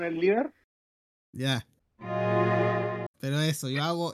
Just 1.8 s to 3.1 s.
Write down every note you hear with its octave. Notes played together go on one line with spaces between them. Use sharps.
A#2 F#3 F4 F#4 G#4 D#5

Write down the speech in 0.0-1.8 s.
el líder? Ya,